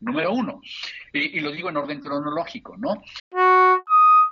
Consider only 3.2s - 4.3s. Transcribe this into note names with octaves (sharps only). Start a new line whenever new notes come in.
F#4
D#6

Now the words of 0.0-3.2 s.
Número uno, y, lo digo en orden cronológico, ¿no?